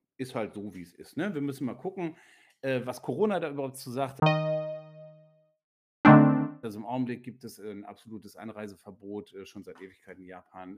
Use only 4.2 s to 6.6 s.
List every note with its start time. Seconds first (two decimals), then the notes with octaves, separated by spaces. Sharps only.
4.22 D#3 D#5
6.05 D3 D#3 A3 C4 D4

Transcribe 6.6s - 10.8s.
Also im Augenblick gibt es ein absolutes Einreiseverbot äh, schon seit Ewigkeiten in Japan.